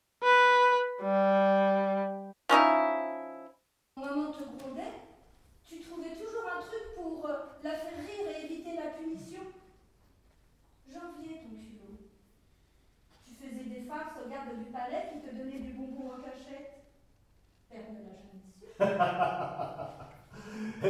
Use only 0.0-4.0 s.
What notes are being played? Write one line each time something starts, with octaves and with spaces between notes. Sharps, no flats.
B4
G3
F3 C#4 D#4 E4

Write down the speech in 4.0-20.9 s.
maman te grondait, tu trouvais toujours un truc pour euh, la faire rire et éviter la punition. J'enviais ton culot. Tu faisais des farces au garde du palais qui te donnait des bonbons en cachette. Père ne l'a jamais. Eh